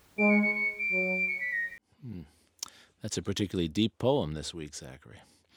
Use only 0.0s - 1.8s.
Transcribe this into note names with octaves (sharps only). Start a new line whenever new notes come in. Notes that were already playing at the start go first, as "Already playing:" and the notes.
G#3 D7
C#7
C#7
C#7
D7
F#3
C#7
B6
A#6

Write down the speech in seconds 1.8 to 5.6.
Hmm. That's a particularly deep poem this week, Zachary.